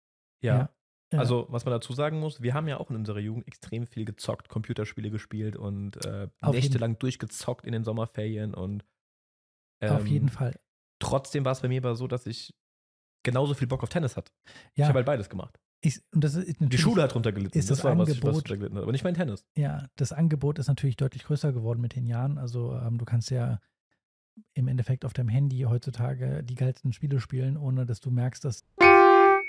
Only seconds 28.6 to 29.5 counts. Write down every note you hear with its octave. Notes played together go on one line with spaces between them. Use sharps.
F4 G4 C#7 D#7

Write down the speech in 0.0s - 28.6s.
ja. Ja. Also, was man dazu sagen muss, wir haben ja auch in unserer Jugend extrem viel gezockt, Computerspiele gespielt und äh, Auf nächtelang durchgezockt in den Sommerferien und Auf ähm, jeden Fall. Trotzdem war es bei mir aber so, dass ich genauso viel Bock auf Tennis hatte. Ich Ja, habe halt beides gemacht. Ich, und das ist Die Schule hat drunter gelitten. ist das war, was, ich- was Angebot- drunter gelitten hat. Aber nicht mein Tennis. Ja, das Angebot ist natürlich deutlich größer geworden mit den Jahren. Also ähm, du kannst ja im Endeffekt auf deinem Handy heutzutage die geilsten Spiele spielen, ohne dass du merkst, dass